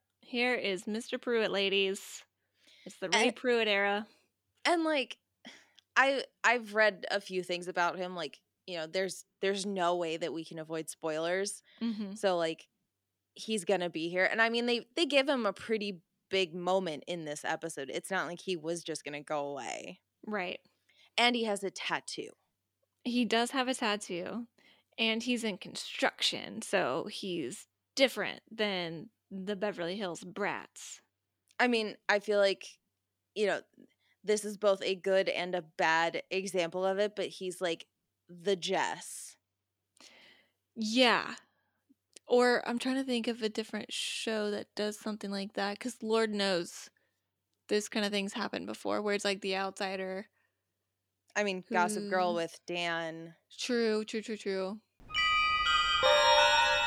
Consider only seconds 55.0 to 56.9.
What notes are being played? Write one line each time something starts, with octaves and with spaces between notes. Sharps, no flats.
D#6 B6 D7 F#7
F6 G6 F#7 G7
C5 D5 G#5 A#5 A#6
F6 F#6 E7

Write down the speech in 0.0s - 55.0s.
Here is Mr. Pruitt, ladies. It's the Ray And- Pruitt era. And like I I've read a few things about him like, you know, there's there's no way that we can avoid spoilers. Mm-hmm. So like he's going to be here. And I mean they they give him a pretty big moment in this episode. It's not like he was just going to go away. Right. And he has a tattoo. He does have a tattoo, and he's in construction, so he's different than the Beverly Hills brats. I mean, I feel like, you know, this is both a good and a bad example of it, but he's like the Jess. Yeah. Or I'm trying to think of a different show that does something like that because Lord knows this kind of things happened before where it's like the outsider. I mean, Gossip Girl with Dan. True, true, true, true.